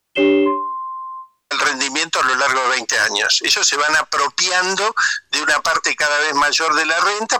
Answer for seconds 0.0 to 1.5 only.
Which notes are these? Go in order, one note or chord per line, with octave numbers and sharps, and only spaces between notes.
D4 G4 C#5 C7 E7 G7
C6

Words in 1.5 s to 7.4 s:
el rendimiento a lo largo de 20 años. Ellos se van apropiando de una parte cada vez mayor de la renta,